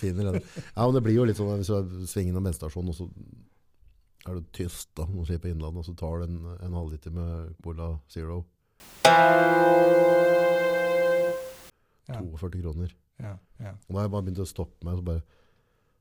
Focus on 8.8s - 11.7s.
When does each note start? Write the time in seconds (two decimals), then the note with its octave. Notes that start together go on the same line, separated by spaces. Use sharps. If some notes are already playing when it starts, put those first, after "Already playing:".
9.05 E3 F3 C5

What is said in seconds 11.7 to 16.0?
Ja, 42 kroner. ja, ja. Og da har jeg bare begynt å stoppe meg, og så bare,